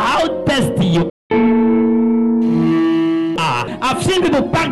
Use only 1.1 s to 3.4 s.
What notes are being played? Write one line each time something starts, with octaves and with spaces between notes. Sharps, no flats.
A#3 E4 A4
E3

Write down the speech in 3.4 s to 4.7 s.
are. I've seen people park